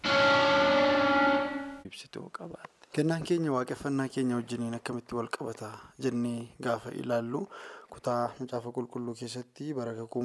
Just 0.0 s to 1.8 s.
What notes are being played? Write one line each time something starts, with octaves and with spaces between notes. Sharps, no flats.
C#4 D4